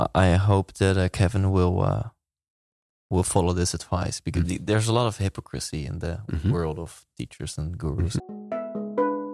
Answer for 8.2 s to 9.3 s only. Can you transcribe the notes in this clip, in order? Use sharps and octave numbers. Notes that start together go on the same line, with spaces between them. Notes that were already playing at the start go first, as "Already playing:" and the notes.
Already playing: F#4
G#3
B3 E5
G#3
D4 B4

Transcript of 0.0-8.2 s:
I- hope that uh, Kevin will uh, will follow this advice because the- there's a lot of hypocrisy in the Mhm. world of teachers and gurus Mhm.